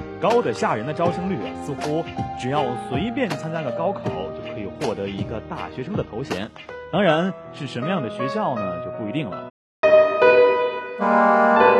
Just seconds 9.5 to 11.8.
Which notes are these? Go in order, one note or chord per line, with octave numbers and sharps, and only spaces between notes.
D#5
B4
G3 G#3 A#3
B4 A5